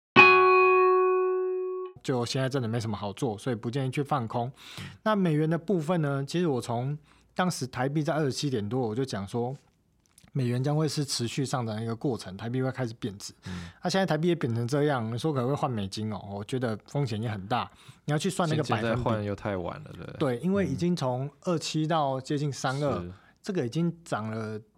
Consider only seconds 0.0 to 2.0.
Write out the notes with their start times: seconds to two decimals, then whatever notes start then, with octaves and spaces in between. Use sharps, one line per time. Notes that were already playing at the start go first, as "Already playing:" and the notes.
0.17 F#4 G#5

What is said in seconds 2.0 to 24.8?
就现在真的没什么好做，所以不建议去放空。那美元的部分呢？其实我从当时台币在二十七点多，我就讲说，美元将会是持续上涨一个过程，台币会开始贬值。那现在台币也贬成这样，你说可能会换美金哦？我觉得风险也很大。你要去算那个百分比，换又太晚了，对对，因为已经从二七到接近三二，这个已经涨了